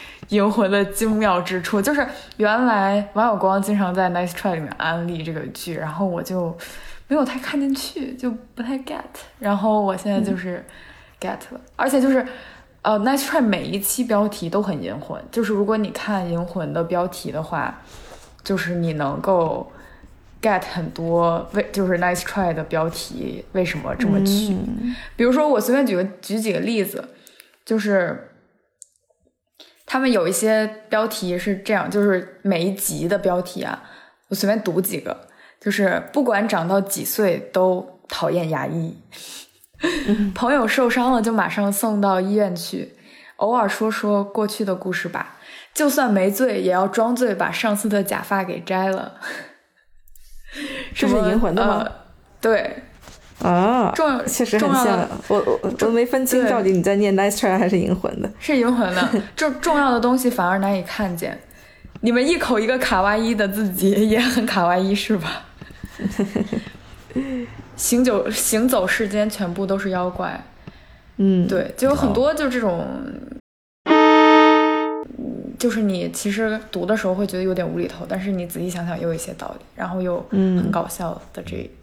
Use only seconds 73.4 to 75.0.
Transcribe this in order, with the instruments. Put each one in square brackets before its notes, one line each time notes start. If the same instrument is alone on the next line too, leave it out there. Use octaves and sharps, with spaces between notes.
[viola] D#4 A4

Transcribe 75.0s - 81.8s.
就是你其实读的时候会觉得有点无厘头，但是你仔细想想又有一些道理，然后又很搞笑的这。